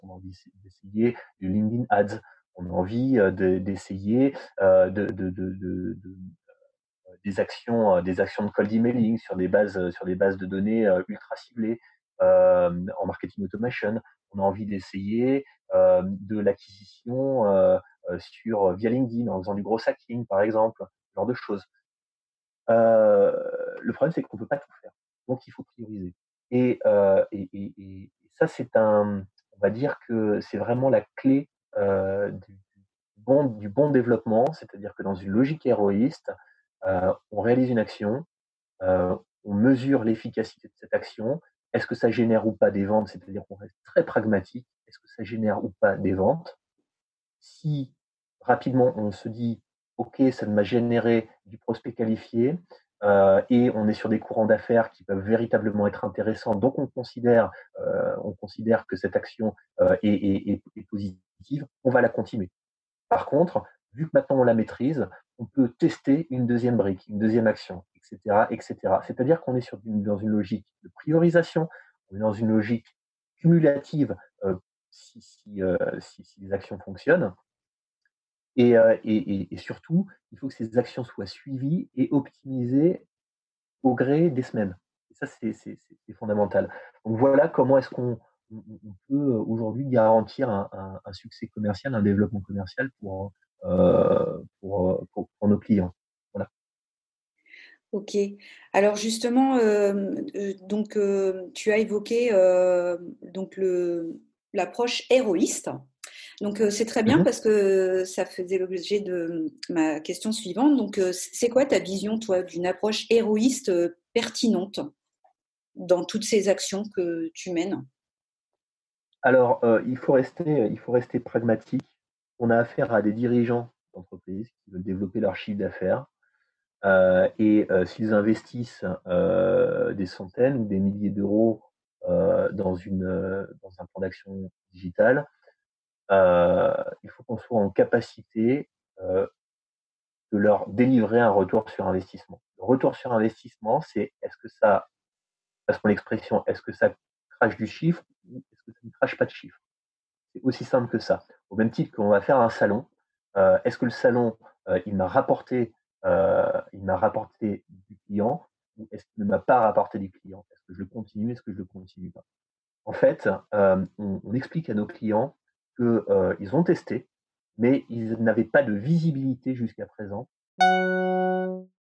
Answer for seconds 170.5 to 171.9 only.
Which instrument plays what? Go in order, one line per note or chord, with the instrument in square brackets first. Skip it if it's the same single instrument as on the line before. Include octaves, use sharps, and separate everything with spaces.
[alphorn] F#3 [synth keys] F#5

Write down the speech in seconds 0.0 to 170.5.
On a envie d'essayer du LinkedIn Ads. On a envie euh, d'essayer de, de, de, de, des actions, des actions de cold emailing sur des bases, sur des bases de données ultra ciblées en marketing automation on a envie d'essayer euh, de l'acquisition euh, euh, sur via LinkedIn en faisant du gros hacking par exemple, ce genre de choses. le problème, c'est qu'on peut pas tout faire. Donc, il faut prioriser. Et, et, et, et ça, c'est un, on va dire que c'est vraiment la clé du, bon, du bon développement, c'est-à-dire que dans une logique héroïste, on réalise une action, on mesure l'efficacité de cette action, est-ce que ça génère ou pas des ventes, c'est-à-dire qu'on reste très pragmatique, est-ce que ça génère ou pas des ventes? Si rapidement on se dit, OK, ça m'a généré du prospect qualifié, euh, et on est sur des courants d'affaires qui peuvent véritablement être intéressants, donc on considère, euh, on considère que cette action euh, est, positive, on va la continuer. Par contre, vu que maintenant on la maîtrise, on peut tester une deuxième brique, une deuxième action, etc., etc. C'est-à-dire qu'on est dans une logique de priorisation, on est dans une logique cumulative euh, euh, si, les actions fonctionnent. Et, euh, et, surtout, il faut que ces actions soient suivies et optimisées au gré des semaines. Et ça, c'est fondamental. Donc voilà comment est-ce qu'on on peut aujourd'hui garantir un, un, succès commercial, un développement commercial pour, pour, pour, pour, nos clients. Ok. Alors justement, euh, euh donc euh, tu as évoqué donc le l'approche héroïste. Donc c'est très bien mmh parce que ça faisait l'objet de ma question suivante. Donc c'est quoi ta vision toi d'une approche héroïste pertinente dans toutes ces actions que tu mènes? Alors il faut rester il faut rester pragmatique on a affaire à des dirigeants d'entreprises qui veulent développer leur chiffre d'affaires. Euh, et euh, s'ils investissent euh, des centaines ou des milliers d'euros dans, un plan d'action digital, il faut qu'on soit en capacité de leur délivrer un retour sur investissement. Le retour sur investissement, c'est est-ce que ça, qu'on l'expression, est-ce que ça crache du chiffre ou est-ce que ça ne crache pas de chiffre? C'est aussi simple que ça. Au même titre qu'on va faire un salon, euh, est-ce que le salon, euh, il m'a rapporté, euh, rapporté du client ou est-ce qu'il ne m'a pas rapporté du client? Est-ce que je le continue Est-ce que je le continue pas? En fait, on, on, explique à nos clients qu'ils ont testé, mais ils n'avaient pas de visibilité jusqu'à présent